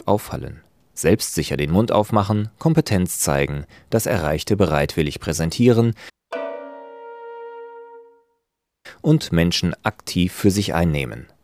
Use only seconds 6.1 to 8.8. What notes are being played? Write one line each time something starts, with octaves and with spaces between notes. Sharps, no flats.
C#4 A#4 B4 D5 E5